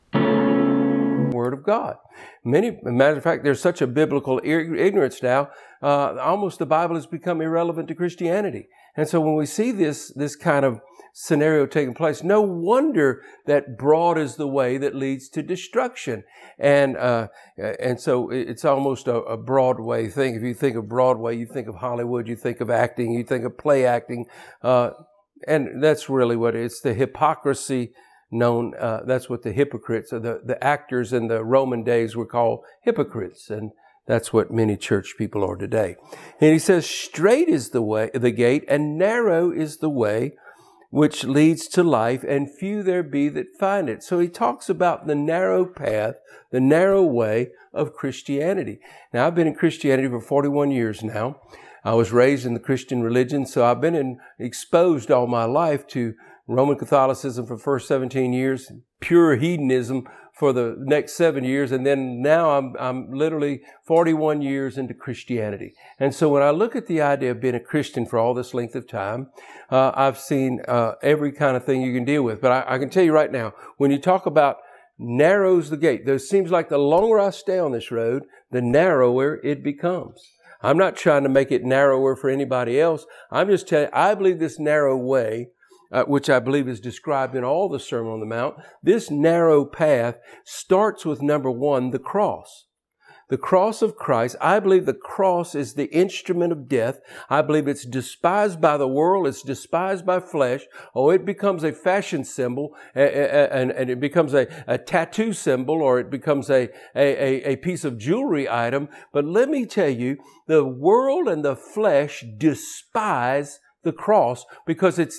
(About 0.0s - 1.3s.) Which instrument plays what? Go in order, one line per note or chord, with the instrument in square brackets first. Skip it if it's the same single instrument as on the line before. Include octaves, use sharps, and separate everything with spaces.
[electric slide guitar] C#3 A3 B3 C#4 F4 A4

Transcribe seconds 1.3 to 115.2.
Word of God. Many, matter of fact, there's such a biblical ignorance now, uh, almost the Bible has become irrelevant to Christianity. And so when we see this, this kind of scenario taking place. No wonder that broad is the way that leads to destruction. And, uh, and so it's almost a, a, Broadway thing. If you think of Broadway, you think of Hollywood, you think of acting, you think of play acting. Uh, and that's really what it is. The hypocrisy known, uh, that's what the hypocrites, the, the actors in the Roman days were called hypocrites. And that's what many church people are today. And he says, straight is the way, the gate, and narrow is the way which leads to life, and few there be that find it. So he talks about the narrow path, the narrow way of Christianity. Now, I've been in Christianity for 41 years now. I was raised in the Christian religion, so I've been in, exposed all my life to Roman Catholicism for the first 17 years, pure hedonism for the next seven years, and then now I'm, I'm literally 41 years into Christianity. And so when I look at the idea of being a Christian for all this length of time, uh, I've seen uh, every kind of thing you can deal with. But I, I can tell you right now, when you talk about narrows the gate, there seems like the longer I stay on this road, the narrower it becomes. I'm not trying to make it narrower for anybody else. I'm just telling I believe this narrow way, uh, which I believe is described in all the Sermon on the Mount, this narrow path starts with number one, the cross the cross of Christ, I believe the cross is the instrument of death. I believe it's despised by the world. It's despised by flesh. Oh, it becomes a fashion symbol and, it becomes a, a tattoo symbol or it becomes a, a, a piece of jewelry item. But let me tell you, the world and the flesh despise the cross because it's